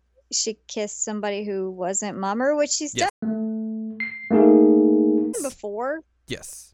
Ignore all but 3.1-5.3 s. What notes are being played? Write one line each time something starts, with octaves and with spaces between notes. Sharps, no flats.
A3
C7
A3 A#3 D#4 G#4